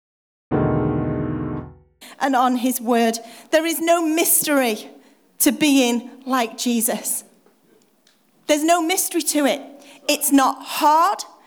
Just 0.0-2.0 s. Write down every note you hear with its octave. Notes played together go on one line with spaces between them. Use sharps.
B1 E2 D3 D#3 G#3 A3